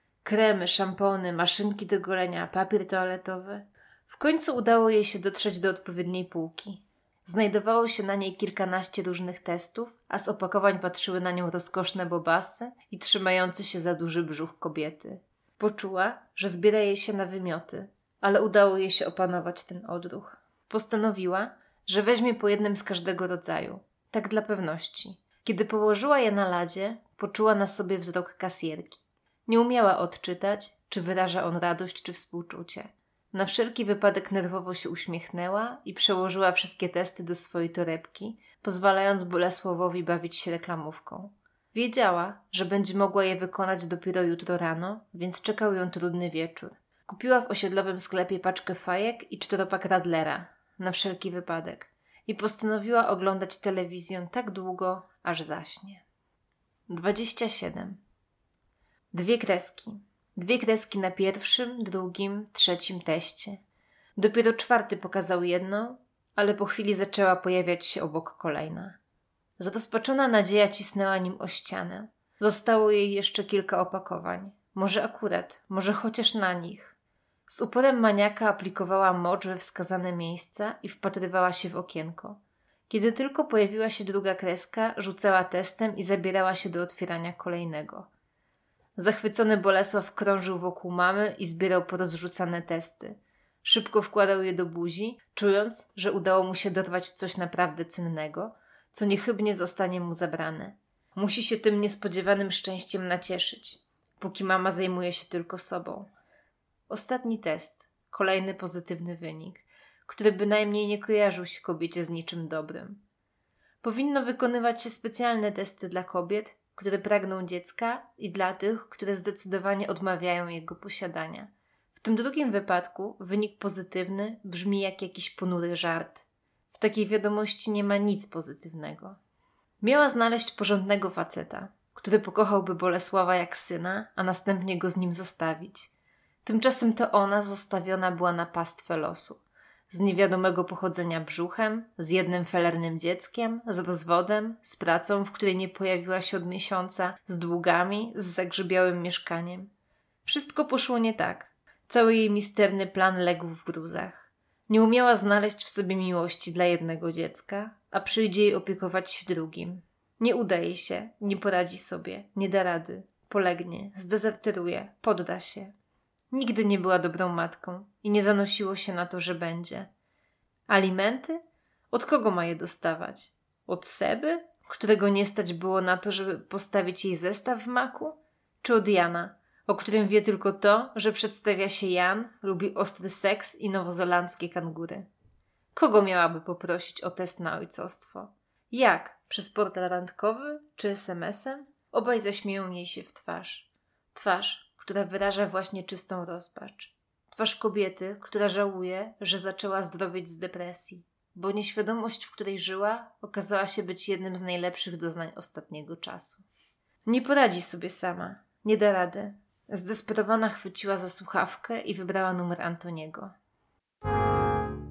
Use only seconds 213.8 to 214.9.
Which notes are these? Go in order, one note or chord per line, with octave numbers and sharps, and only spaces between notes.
G1 D2 A#2 A#3 C4 G#4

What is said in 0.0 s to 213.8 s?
Kremy, szampony, maszynki do golenia, papier toaletowy. W końcu udało jej się dotrzeć do odpowiedniej półki. Znajdowało się na niej kilkanaście różnych testów, a z opakowań patrzyły na nią rozkoszne bobasy i trzymające się za duży brzuch kobiety. Poczuła, że zbiera jej się na wymioty, ale udało jej się opanować ten odruch. Postanowiła, że weźmie po jednym z każdego rodzaju, tak dla pewności. Kiedy położyła je na ladzie, poczuła na sobie wzrok kasjerki. Nie umiała odczytać, czy wyraża on radość czy współczucie. Na wszelki wypadek nerwowo się uśmiechnęła i przełożyła wszystkie testy do swojej torebki, pozwalając Bolesławowi bawić się reklamówką. Wiedziała, że będzie mogła je wykonać dopiero jutro rano, więc czekał ją trudny wieczór. Kupiła w osiedlowym sklepie paczkę fajek i czteropak Radlera, na wszelki wypadek, i postanowiła oglądać telewizję tak długo, aż zaśnie. 27. Dwie kreski. Dwie kreski na pierwszym, drugim, trzecim teście. Dopiero czwarty pokazał jedną, ale po chwili zaczęła pojawiać się obok kolejna. Zrozpaczona nadzieja cisnęła nim o ścianę. Zostało jej jeszcze kilka opakowań. Może akurat, może chociaż na nich. Z uporem maniaka aplikowała mocz we wskazane miejsca i wpatrywała się w okienko. Kiedy tylko pojawiła się druga kreska, rzucała testem i zabierała się do otwierania kolejnego. Zachwycony Bolesław krążył wokół mamy i zbierał porozrzucane testy. Szybko wkładał je do buzi, czując, że udało mu się dorwać coś naprawdę cennego– co niechybnie zostanie mu zabrane. Musi się tym niespodziewanym szczęściem nacieszyć, póki mama zajmuje się tylko sobą. Ostatni test, kolejny pozytywny wynik, który bynajmniej nie kojarzył się kobiecie z niczym dobrym. Powinno wykonywać się specjalne testy dla kobiet, które pragną dziecka i dla tych, które zdecydowanie odmawiają jego posiadania. W tym drugim wypadku wynik pozytywny brzmi jak jakiś ponury żart– takiej wiadomości nie ma nic pozytywnego. Miała znaleźć porządnego faceta, który pokochałby Bolesława jak syna, a następnie go z nim zostawić. Tymczasem to ona zostawiona była na pastwę losu. z niewiadomego pochodzenia brzuchem, z jednym felernym dzieckiem, z rozwodem, z pracą, w której nie pojawiła się od miesiąca, z długami, z zagrzybiałym mieszkaniem. Wszystko poszło nie tak. Cały jej misterny plan legł w gruzach. Nie umiała znaleźć w sobie miłości dla jednego dziecka, a przyjdzie jej opiekować się drugim. Nie udaje się, nie poradzi sobie, nie da rady, polegnie, zdezerteruje, podda się. Nigdy nie była dobrą matką i nie zanosiło się na to, że będzie. Alimenty? Od kogo ma je dostawać? Od Seby, którego nie stać było na to, żeby postawić jej zestaw w maku? Czy od Jana, o którym wie tylko to, że przedstawia się Jan, lubi ostry seks i nowozelandzkie kangury? Kogo miałaby poprosić o test na ojcostwo? Jak? Przez portal randkowy czy SMS-em? Obaj zaśmieją jej się w twarz. Twarz, która wyraża właśnie czystą rozpacz. Twarz kobiety, która żałuje, że zaczęła zdrowieć z depresji, bo nieświadomość, w której żyła, okazała się być jednym z najlepszych doznań ostatniego czasu. Nie poradzi sobie sama, nie da rady. Zdesperowana chwyciła za słuchawkę i wybrała numer Antoniego.